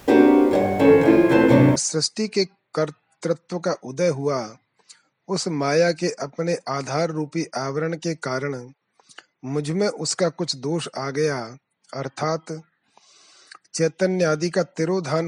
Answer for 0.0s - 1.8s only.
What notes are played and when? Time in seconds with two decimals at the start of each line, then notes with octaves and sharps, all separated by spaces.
0.08 A#3 C4 D4 F#4 G4 B4
0.51 G2 C#5 F#5
0.79 D#3 F3 C#4 A4
1.03 F3 E4 F4
1.29 D2 C4 B4 C5 A5
1.48 D#2 C3 F#3 B3 D4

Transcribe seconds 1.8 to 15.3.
सृष्टि के कर्तृत्व का उदय हुआ। उस माया के अपने आधार रूपी आवरण के कारण मुझमें उसका कुछ दोष आ गया, अर्थात चैतन्य आदि का तिरोधान